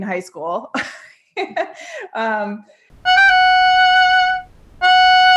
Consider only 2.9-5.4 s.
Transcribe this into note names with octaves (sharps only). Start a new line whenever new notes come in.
F#5
G5
F#5
F#5